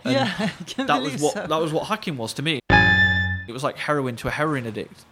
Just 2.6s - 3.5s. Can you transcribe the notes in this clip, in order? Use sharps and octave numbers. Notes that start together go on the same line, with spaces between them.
A1 F#2 G#5 A6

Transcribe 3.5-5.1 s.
It was like heroin to a heroin addict.